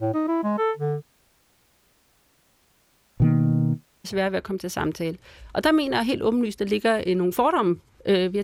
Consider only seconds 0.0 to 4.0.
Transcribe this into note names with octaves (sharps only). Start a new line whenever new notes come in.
A2
D#4
E4
G#3
A4
D3
B2 D#3 A#3